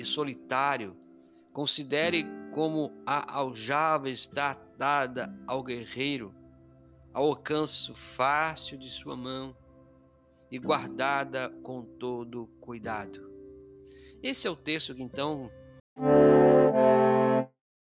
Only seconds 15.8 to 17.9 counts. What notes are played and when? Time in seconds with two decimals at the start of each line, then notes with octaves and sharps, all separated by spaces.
15.99 D2 D3 C4
16.69 C3 A3 C4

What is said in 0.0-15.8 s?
solitário, considere como a aljava está dada ao guerreiro, ao alcance fácil de sua mão e guardada com todo cuidado. Esse é o texto que então